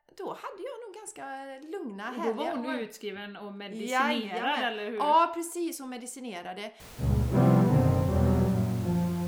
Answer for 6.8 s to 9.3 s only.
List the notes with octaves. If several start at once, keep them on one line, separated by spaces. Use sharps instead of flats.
C#2 G2 A#2
C3 E3 F3 G3 B3 C4
F#1 B2 D3 D#3 C4
E2 B2 F#3 G3
F#2 A#2
F3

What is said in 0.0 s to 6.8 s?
då hade jag nog ganska lugna, Och Då var hon utskriven och medicinerad Jajamän. eller hur? Ja, precis. Hon medicinerade.